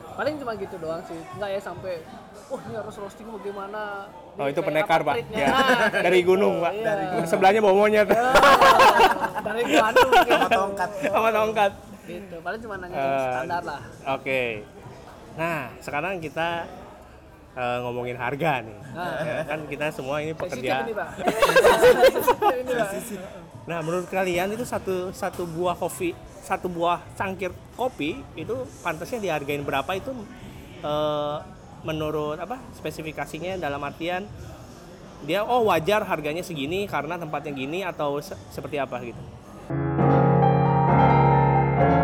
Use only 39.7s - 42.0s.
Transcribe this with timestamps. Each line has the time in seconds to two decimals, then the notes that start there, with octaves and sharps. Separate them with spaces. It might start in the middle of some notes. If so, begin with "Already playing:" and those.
Already playing: E2 C#3 E3 E5
39.98 F2 C#3 F3 A#3
40.42 G5
40.65 A#5
40.87 C#2 C#3 F3 A#3 A5
40.99 G5
41.10 A#5
41.33 A5
41.55 G5
41.77 E2 D3 A3 C#4 F5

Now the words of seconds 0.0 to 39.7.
paling cuma gitu doang sih nggak ya sampai oh ini harus roasting bagaimana Oh itu pendekar pak, triknya?" ya. Nah, dari gitu. gunung pak, Iya. sebelahnya bawa monyet, Ya, dari Bandung Sama tongkat. sama tongkat. gitu paling cuma nanya Eh, standar lah Oke. Nah, sekarang kita eh, ngomongin harga nih. Ya, kan kita semua ini pekerja. ini pak Nah, menurut kalian itu satu satu buah kopi, satu buah cangkir kopi itu pantasnya dihargain berapa itu eh, menurut apa spesifikasinya dalam artian dia oh wajar harganya segini karena tempatnya gini atau se- seperti apa gitu.